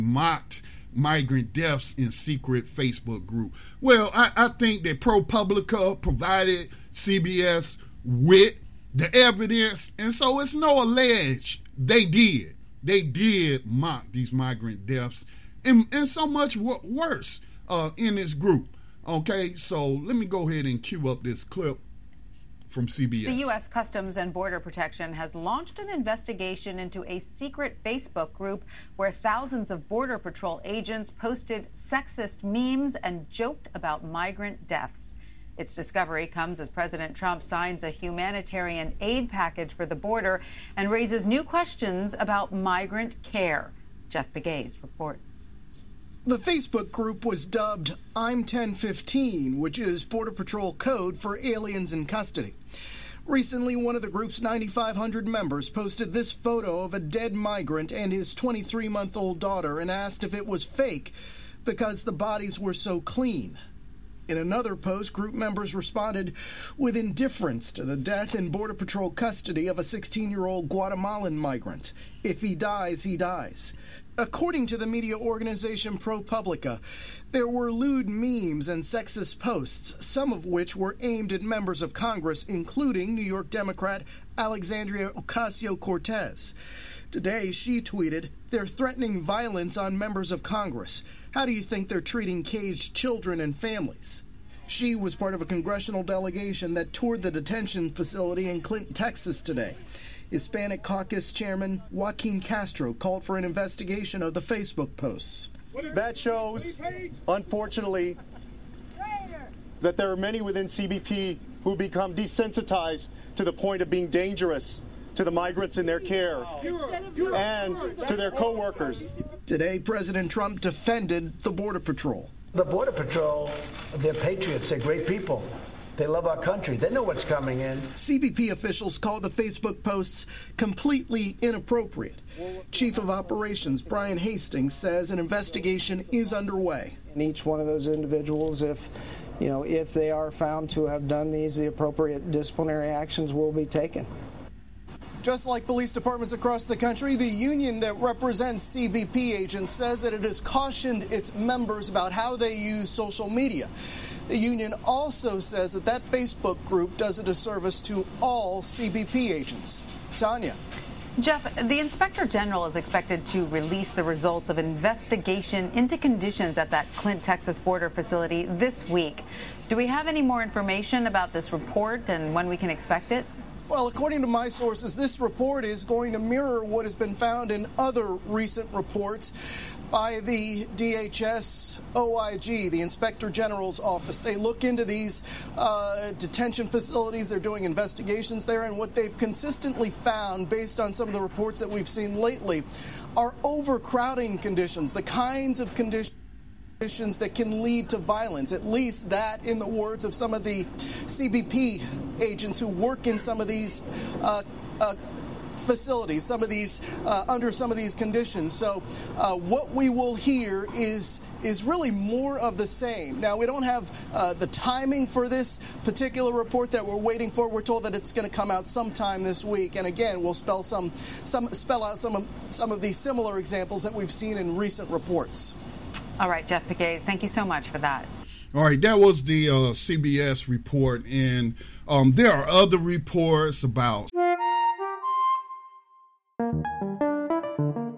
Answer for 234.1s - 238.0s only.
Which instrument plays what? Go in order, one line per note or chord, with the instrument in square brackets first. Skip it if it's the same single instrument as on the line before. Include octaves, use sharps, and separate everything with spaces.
[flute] F4
A#5
G4
C6
[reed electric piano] A#3
D#2
G#5
G3
D4
E4
D5
D3
A#3